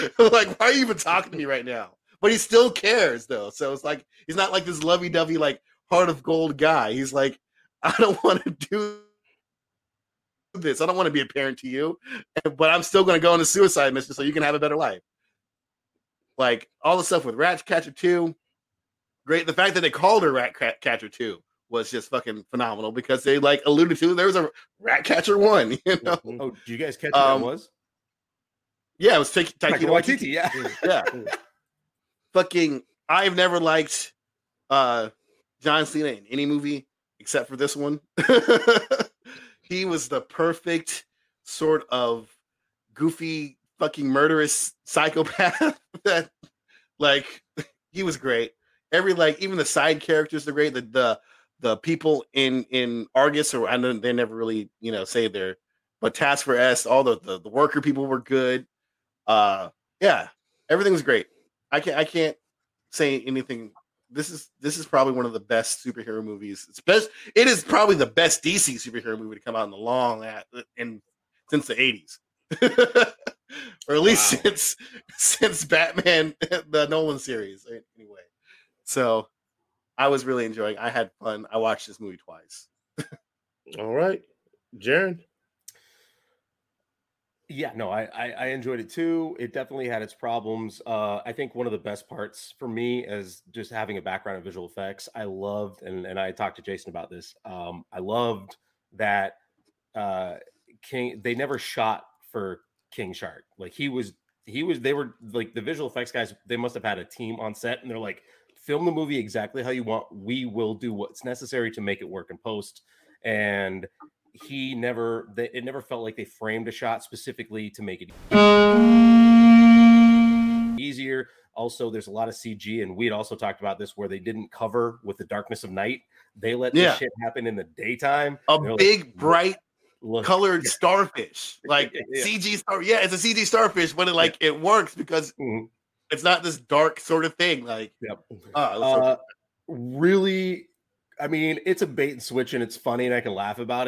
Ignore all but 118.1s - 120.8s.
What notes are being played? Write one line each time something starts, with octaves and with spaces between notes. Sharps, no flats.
G#3
A#3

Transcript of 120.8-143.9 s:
easier also there's a lot of cg and we had also talked about this where they didn't cover with the darkness of night they let yeah. this shit happen in the daytime a big like, bright look. colored starfish like yeah. cg star yeah it's a cg starfish but it like yeah. it works because mm-hmm. it's not this dark sort of thing like yep. uh, uh, really I mean, it's a bait and switch and it's funny and I can laugh about